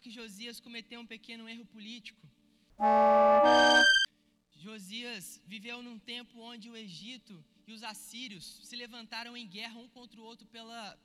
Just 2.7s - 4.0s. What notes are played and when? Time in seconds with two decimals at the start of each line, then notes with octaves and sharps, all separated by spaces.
2.81 A3 D5 G#5
3.42 B3 D#4 G6